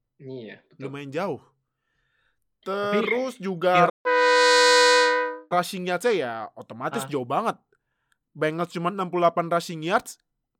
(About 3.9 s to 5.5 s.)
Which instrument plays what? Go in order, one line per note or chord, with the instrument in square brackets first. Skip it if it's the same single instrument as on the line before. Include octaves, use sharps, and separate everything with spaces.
[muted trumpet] D#4 [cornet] B4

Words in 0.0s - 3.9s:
Iya, betul. Lumayan jauh. Terus juga Iya.